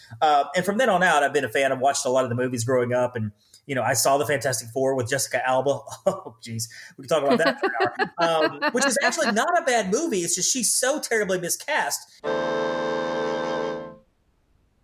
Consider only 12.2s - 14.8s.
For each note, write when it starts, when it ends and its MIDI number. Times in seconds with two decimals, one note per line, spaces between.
12.24 13.97 40
12.24 13.97 50
12.24 13.97 57
12.24 13.97 72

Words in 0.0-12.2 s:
Uh, and from then on out, I've been a fan. I've watched a lot of the movies growing up, and you know, I saw the Fantastic Four with Jessica Alba. Oh, geez, we can talk about that for an hour. Um, which is actually not a bad movie. It's just she's so terribly miscast.